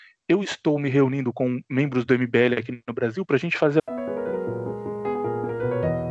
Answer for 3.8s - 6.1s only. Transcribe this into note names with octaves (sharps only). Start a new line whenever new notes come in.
B3 E5
C#5
G#3 B4
A#4
F#3 B4
A#4
A#2
G#3
G#3
B3 G#4
G#4
A#2 A#4
A#3
A#4
B2 B4
C#5
E2 D#5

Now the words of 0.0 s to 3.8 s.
eu estou me reunindo com membros do MBL aqui no Brasil para a gente fazer